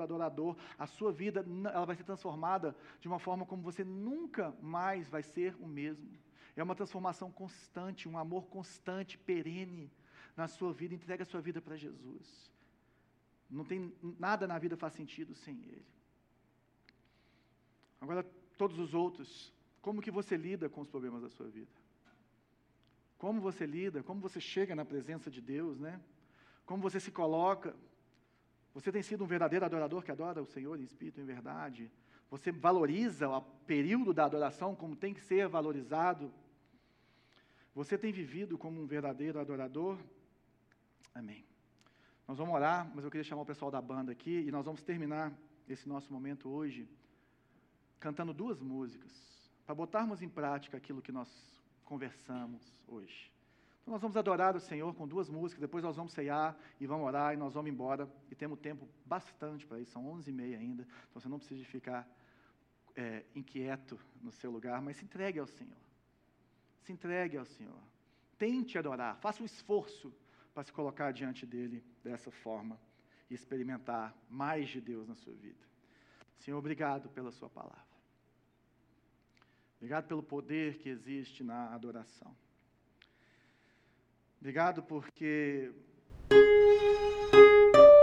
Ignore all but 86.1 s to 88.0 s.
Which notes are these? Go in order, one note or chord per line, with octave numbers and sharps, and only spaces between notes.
G#4
G#4
D5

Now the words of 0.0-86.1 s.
adorador, a sua vida ela vai ser transformada de uma forma como você nunca mais vai ser o mesmo. É uma transformação constante, um amor constante, perene na sua vida. Entrega a sua vida para Jesus. Não tem nada na vida faz sentido sem Ele. Agora, todos os outros, como que você lida com os problemas da sua vida? Como você lida, como você chega na presença de Deus, né? Como você se coloca. Você tem sido um verdadeiro adorador que adora o Senhor em espírito em verdade. Você valoriza o período da adoração como tem que ser valorizado. Você tem vivido como um verdadeiro adorador? Amém. Nós vamos orar, mas eu queria chamar o pessoal da banda aqui e nós vamos terminar esse nosso momento hoje cantando duas músicas, para botarmos em prática aquilo que nós conversamos hoje. Então nós vamos adorar o Senhor com duas músicas, depois nós vamos ceiar e vamos orar e nós vamos embora. E temos tempo bastante para isso, são onze e meia ainda, então você não precisa ficar é, inquieto no seu lugar, mas se entregue ao Senhor. Se entregue ao Senhor. Tente adorar, faça um esforço para se colocar diante dele dessa forma e experimentar mais de Deus na sua vida. Senhor, obrigado pela Sua palavra. Obrigado pelo poder que existe na adoração. Obrigado porque